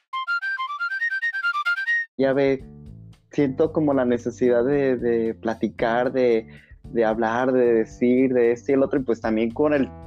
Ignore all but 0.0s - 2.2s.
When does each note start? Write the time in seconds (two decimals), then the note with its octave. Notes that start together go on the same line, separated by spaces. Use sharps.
0.13 C6
0.27 F6
0.42 G6
0.58 C6
0.68 D6
0.79 F6
0.90 G6
1.00 A#6
1.10 G6
1.22 A#6
1.33 G6
1.43 F6
1.54 D6
1.66 F6
1.76 G6
1.86 A#6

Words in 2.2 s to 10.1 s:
ya ve, siento como la necesidad de, de platicar, de, de hablar, de decir, de este y el otro, y pues también con el,